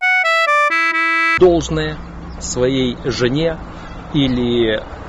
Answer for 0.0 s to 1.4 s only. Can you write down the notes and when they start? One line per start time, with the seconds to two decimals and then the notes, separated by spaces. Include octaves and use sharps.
0.02 F#5
0.24 E5
0.47 D5
0.70 E4
0.93 E4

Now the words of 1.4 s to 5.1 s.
должное своей жене или